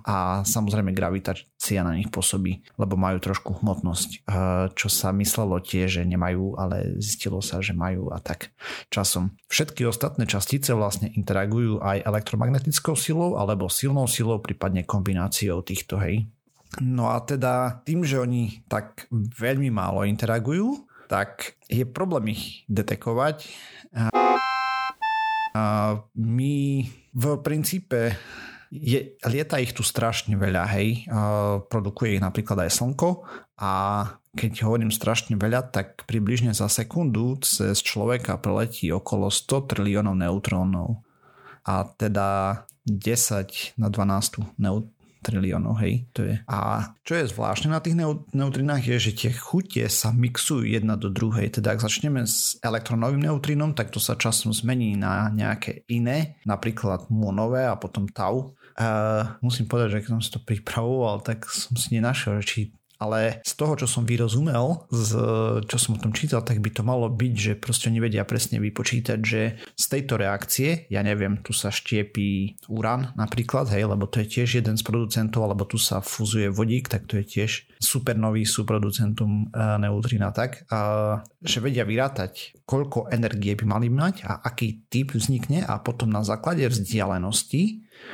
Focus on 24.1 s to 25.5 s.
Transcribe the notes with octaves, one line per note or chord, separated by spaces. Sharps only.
B3 C4 F4 F#4 G#4
G5 C6 E6
A5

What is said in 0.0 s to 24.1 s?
a samozrejme gravitácia na nich pôsobí, lebo majú trošku hmotnosť, eh, čo sa myslelo tie, že nemajú, ale zistilo sa, že majú a tak časom. Všetky ostatné častice vlastne interagujú aj elektromagnetickou silou alebo silnou silou, prípadne kombináciou týchto, hej. No a teda tým, že oni tak veľmi málo interagujú, tak je problém ich detekovať.